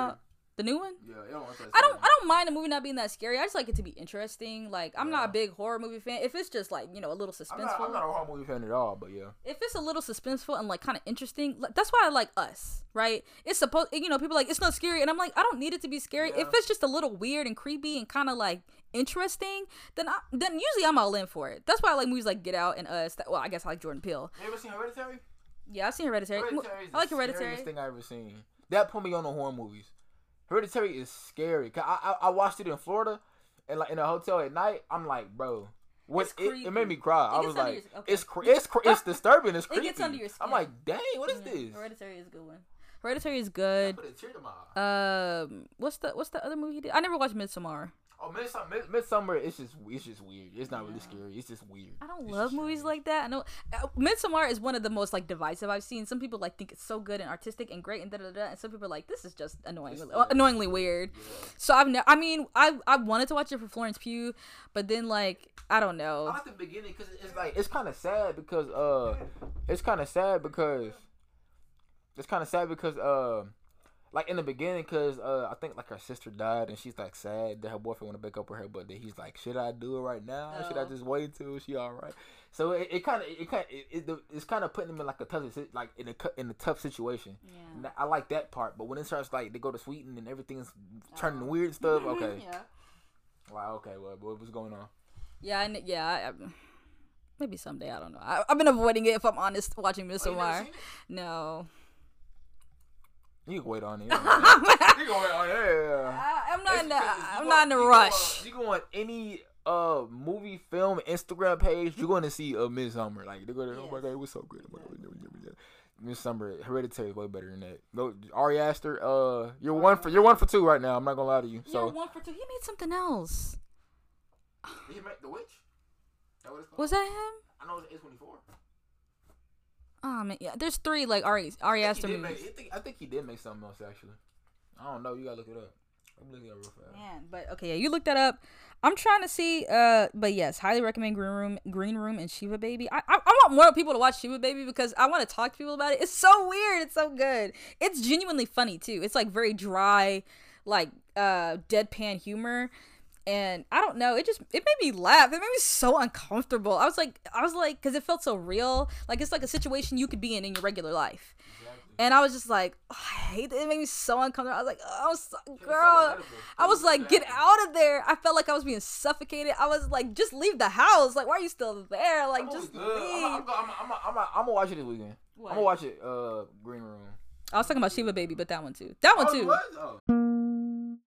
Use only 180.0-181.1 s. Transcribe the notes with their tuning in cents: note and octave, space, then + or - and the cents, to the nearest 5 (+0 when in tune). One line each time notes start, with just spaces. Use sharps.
A#3 +20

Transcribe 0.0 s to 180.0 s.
out. The new one. Yeah, it don't I don't. I don't mind a movie not being that scary. I just like it to be interesting. Like I'm not a big horror movie fan. If it's just like you know a little I'm suspenseful. not, I'm not a horror movie fan at all, but yeah. if it's a little suspenseful and like kind of interesting, like, that's why I like Us, right? It's supposed, you know, people are like it's not scary, and I'm like, I don't need it to be scary. Yeah. If it's just a little weird and creepy and kind of like interesting, then I, then usually I'm all in for it. That's why I like movies like Get Out and Us. That, well, I guess I like Jordan Peele. You ever seen Hereditary? Yeah, I've seen Hereditary. Hereditary is I like the Hereditary. scariest thing I ever seen. That put me on the horror movies. Hereditary is scary. 'Cause I, I I watched it in Florida, and like in a hotel at night. I'm like, bro. What, it, it made me cry. It I was like, your- okay. it's cre- it's cre- it's disturbing. It's It creepy. gets under your skin. I'm like, dang, what is Yeah, this? Hereditary is a good one. Hereditary is good. Put a tear to my eye. Um, what's the what's the other movie he did? I never watched Midsommar. Oh, Midsommar, Mid- Midsommar, it's just it's just weird. It's not really scary. It's just weird. I don't It's love movies strange. like that. I know uh, Midsommar is one of the most like divisive I've seen. Some people like think it's so good and artistic and great and da da da, and some people are like this is just annoying, uh, annoyingly weird. So I've ne- I mean I I wanted to watch it for Florence Pugh, but then like I don't know. like the beginning because it's like it's kind of sad because uh, it's kind of sad because it's kind of sad because uh, like in the beginning because uh, I think like her sister died and she's like sad that her boyfriend want to break up with her, but then he's like, should I do it right now? Should I Oh. just wait till she all right? So it it kind of it kind it, it, it's kind of putting him in like a tough like in a in a tough situation. Yeah. And I like that part, but when it starts like they go to Sweden and everything's turning weird stuff, okay. Yeah. Like, okay, well, what was going on? Yeah, I, yeah. I, I, maybe someday. I don't know. I, I've been avoiding it. If I'm honest, watching Miss Oh, you never Omar. seen it? No, You can wait on it. You can wait on it. Yeah. I, I'm not. In the, I'm go- not in a you go rush. You go on any uh movie, film, Instagram page, you're going to see a Midsommar. Like they're going to, oh my god, it was so good. Oh my God. Midsommar, Hereditary is way better than that. No, Ari Aster, uh, you're one for you're one for two right now. I'm not gonna lie to you. Yeah, So one for two. He made something else. he made the witch. That what it's called? Was that him? I know it's A24. Oh man, yeah. There's three like Ari Ari Aster movies. make, I, think, I think he did make something else actually. I don't know. You gotta look it up. I'm looking up real fast. Man, but okay, yeah, you looked that up. I'm trying to see, uh, but yes, highly recommend Green Room, Green Room, and Shiva Baby. I, I, I want more people to watch Shiva Baby because I want to talk to people about it. It's so weird. It's so good. It's genuinely funny too. It's like very dry, like uh, deadpan humor. And I don't know, it just it made me laugh. It made me so uncomfortable. I was like, I was like, because it felt so real. Like it's like a situation you could be in in your regular life. And I was just like, oh, I hate it. It made me so uncomfortable. I was like, oh, so, girl. I was like, get out of there. I felt like I was being suffocated. I was like, just leave the house. Like, why are you still there? Like, I'm just good. Leave. I'm, gonna watch it this weekend. What? I'm gonna watch it. Uh, Green Room. I was talking about Shiva Baby, but that one too. That one Oh, too. Oh.